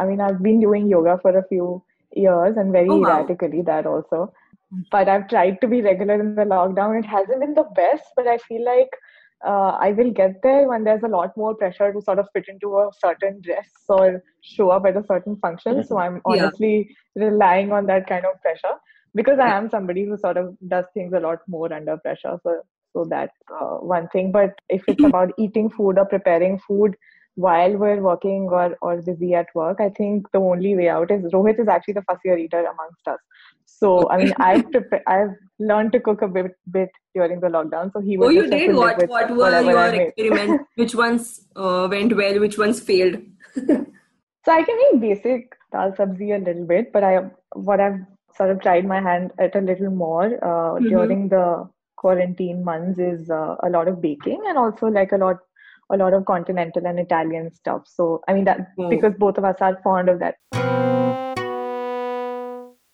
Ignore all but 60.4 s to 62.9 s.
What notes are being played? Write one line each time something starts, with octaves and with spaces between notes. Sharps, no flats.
B2 F3 B3 C4
B3 F#4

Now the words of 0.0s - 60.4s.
I mean, I've been doing yoga for a few years and very oh, wow. erratically that also. But I've tried to be regular in the lockdown. It hasn't been the best, but I feel like uh, I will get there when there's a lot more pressure to sort of fit into a certain dress or show up at a certain function. So I'm honestly yeah. relying on that kind of pressure because I am somebody who sort of does things a lot more under pressure. So so that's uh, one thing. But if it's about eating food or preparing food, while we're working or, or busy at work, I think the only way out is Rohit is actually the fussier eater amongst us. So I mean, I've prepa- I've learned to cook a bit bit during the lockdown. So he was. Oh, you did. What what were your experiments? which ones uh, went well? Which ones failed? so I can eat basic dal sabzi a little bit, but I what I've sort of tried my hand at a little more uh, mm-hmm. during the quarantine months is uh, a lot of baking and also like a lot a lot of continental and Italian stuff. So I mean that oh. because both of us are fond of that